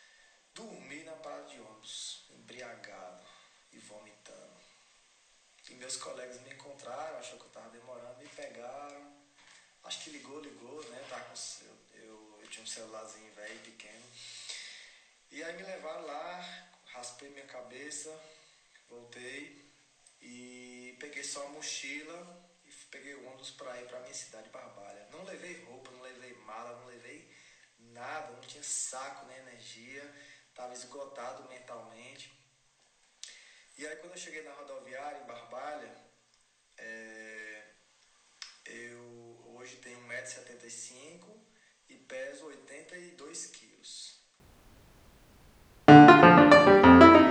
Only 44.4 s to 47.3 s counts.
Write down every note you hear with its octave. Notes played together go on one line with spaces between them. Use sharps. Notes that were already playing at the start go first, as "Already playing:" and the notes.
D3
F4
F3
D4
D5
G3
F2
E4
D#4